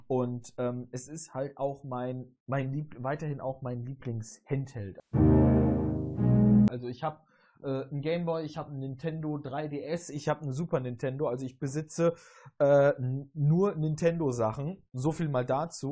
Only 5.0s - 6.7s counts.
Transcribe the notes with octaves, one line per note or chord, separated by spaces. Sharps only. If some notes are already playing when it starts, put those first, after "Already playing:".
G#1 D#2 C3
B1 G#3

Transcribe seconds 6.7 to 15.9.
Also ich habe äh, ein Gameboy, ich habe ein Nintendo 3DS, ich habe ein Super Nintendo. Also ich besitze äh, nur Nintendo-Sachen. So viel mal dazu.